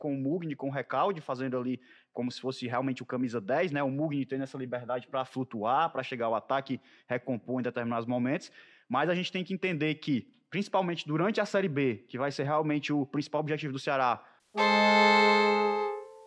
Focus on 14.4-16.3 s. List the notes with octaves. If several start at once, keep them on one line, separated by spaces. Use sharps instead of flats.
G#3 G#4 A4 C5